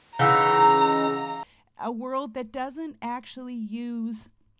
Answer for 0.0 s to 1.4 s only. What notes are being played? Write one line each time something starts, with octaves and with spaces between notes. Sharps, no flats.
C#3 E3 D#4 F5 F#5 A#5 E6